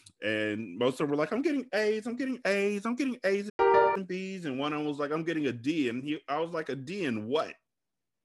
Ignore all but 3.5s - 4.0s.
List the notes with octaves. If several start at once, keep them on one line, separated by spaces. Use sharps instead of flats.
G4 A#4
A#4 D5